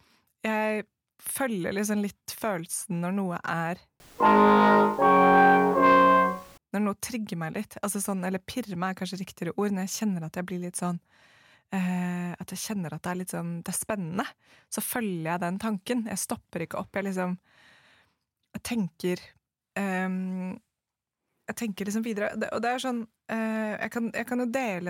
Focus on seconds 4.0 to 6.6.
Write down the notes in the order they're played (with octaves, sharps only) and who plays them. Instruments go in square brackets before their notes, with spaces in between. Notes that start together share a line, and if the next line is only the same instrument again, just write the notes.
[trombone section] G#1 G#3 [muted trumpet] A#4 [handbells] A5 C6
[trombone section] F#2 C#3 F#3 [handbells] C#5 A#5 C#6 [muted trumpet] G5
[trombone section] F#2 [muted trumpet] C5